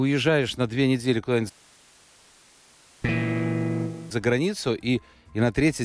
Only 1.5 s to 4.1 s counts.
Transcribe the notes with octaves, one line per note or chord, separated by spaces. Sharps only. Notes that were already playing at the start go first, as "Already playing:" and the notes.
A#2 E3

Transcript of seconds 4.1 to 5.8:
за границу, и, и на третий